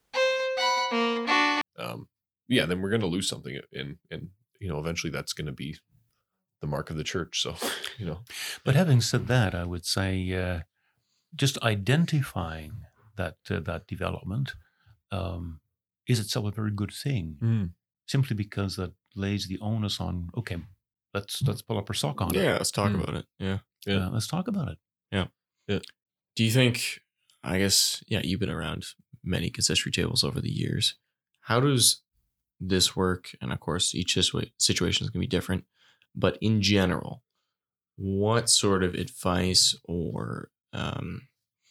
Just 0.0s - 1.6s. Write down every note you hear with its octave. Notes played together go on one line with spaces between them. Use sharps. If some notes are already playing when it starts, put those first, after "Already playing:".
C5
F#5 B5
A#3
D4 F#4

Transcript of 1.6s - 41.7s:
um yeah then we're going to lose something and and you know eventually that's going to be the mark of the church so you know But having said that, I would say uh, just identifying that uh, that development um, is itself a very good thing, simply because that lays the onus on. Okay, let's let's pull up our sock on it. Yeah, let's talk Hmm. about it. Yeah. Yeah. Uh, let's talk about it. Yeah. yeah. Do you think, I guess, yeah, you've been around many consistory tables over the years. How does this work? And of course, each situation is going to be different. But in general, what sort of advice or um,